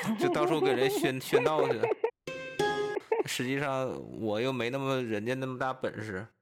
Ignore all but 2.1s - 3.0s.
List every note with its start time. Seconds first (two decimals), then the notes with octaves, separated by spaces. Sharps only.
2.27 C5
2.59 G#4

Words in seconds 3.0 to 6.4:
实际上我又没那么人家那么大本事。